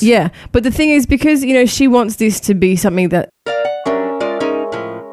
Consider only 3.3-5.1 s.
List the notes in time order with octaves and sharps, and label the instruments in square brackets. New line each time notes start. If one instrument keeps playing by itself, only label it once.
[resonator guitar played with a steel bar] A#4 D5 F5
F#5
[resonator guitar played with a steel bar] F#3 G3 D4 [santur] C#4 A#4 E5
[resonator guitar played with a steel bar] G#3 F4 D5
[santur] G#3 [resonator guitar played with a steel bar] C#4 D#4 A#4
[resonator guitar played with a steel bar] A2 F3